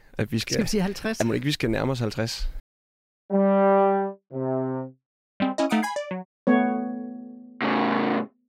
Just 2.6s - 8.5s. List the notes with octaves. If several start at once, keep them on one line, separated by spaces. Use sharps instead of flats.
G3
C3
G3 G#3 C4
C#4 E4 D#5
A3 D#4 F5 F#5 D#6 D7
G#5 B5 G#6 C7
D5
F#3
A3 B3 C#5
A2 C#3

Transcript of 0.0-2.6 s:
at vi skal... Skal vi sige 50? At må ikke, vi skal nærme os 50.